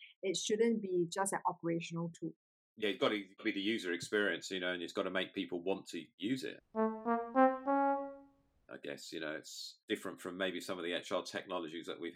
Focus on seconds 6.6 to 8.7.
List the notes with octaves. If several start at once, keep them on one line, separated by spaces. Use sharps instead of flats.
A3
A#3
C4
C#4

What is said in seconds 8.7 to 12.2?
I guess you know it's different from maybe some of the HR technologies that we've